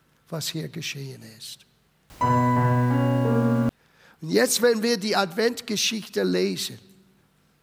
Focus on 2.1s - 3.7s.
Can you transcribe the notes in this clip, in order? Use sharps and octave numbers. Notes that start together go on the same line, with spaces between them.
B2 B5
B2
C#4
A#3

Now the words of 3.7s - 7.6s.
Und jetzt, wenn wir die Adventgeschichte lesen,